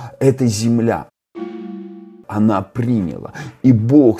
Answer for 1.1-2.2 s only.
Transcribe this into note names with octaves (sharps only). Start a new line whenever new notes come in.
G3 A3 E4 F4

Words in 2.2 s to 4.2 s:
она приняла. И Бог